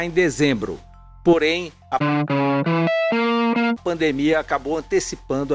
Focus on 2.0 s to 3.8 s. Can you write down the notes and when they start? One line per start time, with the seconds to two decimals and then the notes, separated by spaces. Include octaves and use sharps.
2.01 D3
2.30 C#3
2.66 E3
2.87 E5
3.12 A#3
3.56 A#3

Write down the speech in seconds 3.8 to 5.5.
pandemia acabou antecipando